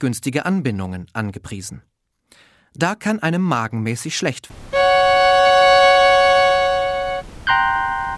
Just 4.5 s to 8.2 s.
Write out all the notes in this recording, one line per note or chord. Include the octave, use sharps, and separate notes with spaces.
C#5 F#5
G5 A#5 C6 F#6 G6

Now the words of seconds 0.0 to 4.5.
günstige Anbindungen angepriesen. Da kann einem magenmäßig schlecht